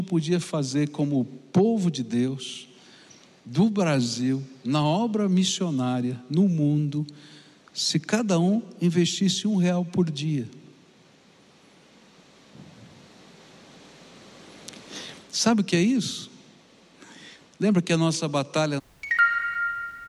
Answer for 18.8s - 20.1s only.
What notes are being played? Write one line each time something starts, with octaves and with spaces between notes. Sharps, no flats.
C#7
A#6
F6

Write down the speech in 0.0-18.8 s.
podia fazer como povo de Deus, do Brasil, na obra missionária, no mundo, se cada um investisse um real por dia? Sabe o que é isso? Lembra que a nossa batalha